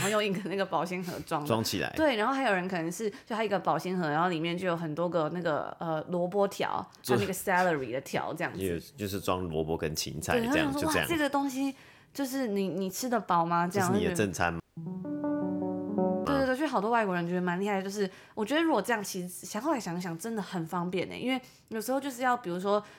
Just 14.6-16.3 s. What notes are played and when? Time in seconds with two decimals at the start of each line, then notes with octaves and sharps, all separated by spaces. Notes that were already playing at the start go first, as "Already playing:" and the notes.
14.77 E3
14.86 F#3
15.05 D4
15.24 D4
15.42 F#3
15.62 F#3
15.89 G#3
15.98 F#3